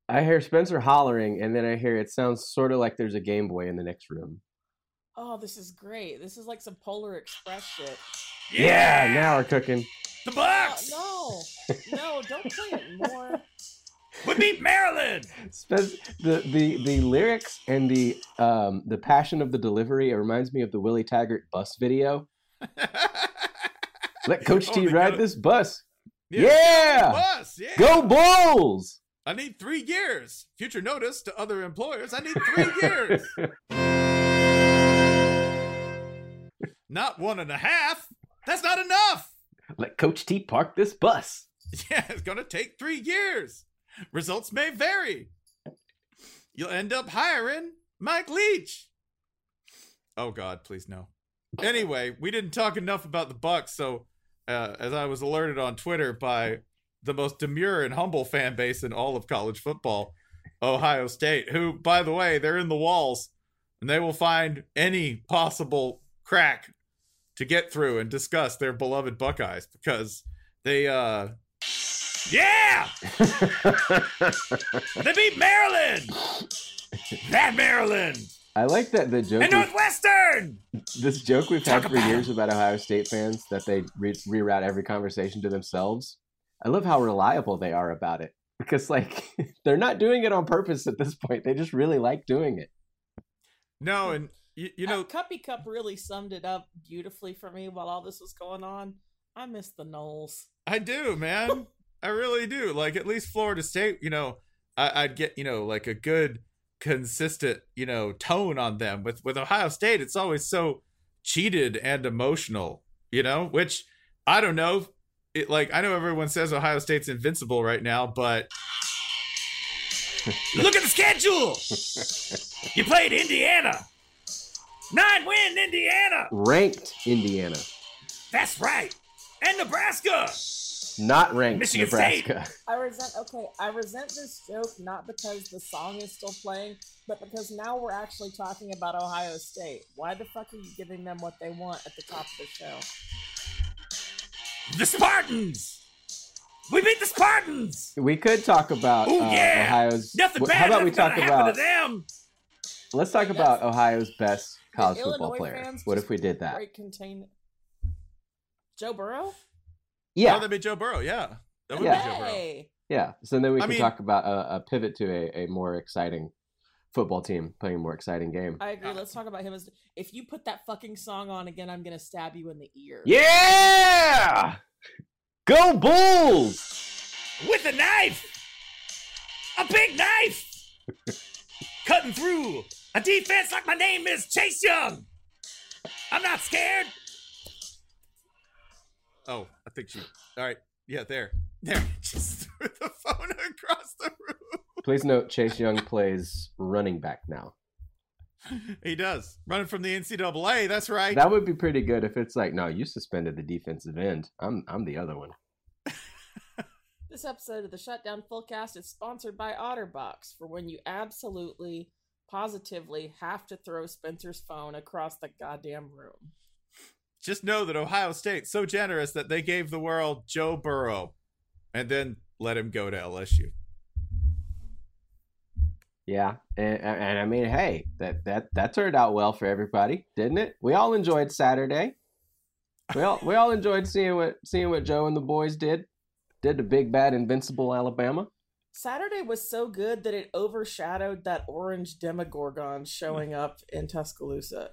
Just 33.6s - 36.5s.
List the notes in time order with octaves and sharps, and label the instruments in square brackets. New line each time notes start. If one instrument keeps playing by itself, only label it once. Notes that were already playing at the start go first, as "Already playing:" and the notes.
[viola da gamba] F2 C3 C5